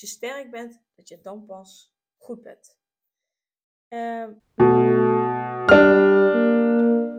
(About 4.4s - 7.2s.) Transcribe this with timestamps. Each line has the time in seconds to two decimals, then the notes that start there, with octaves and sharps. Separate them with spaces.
4.60 B2 A3
5.69 G3 D4 F6
6.35 A#3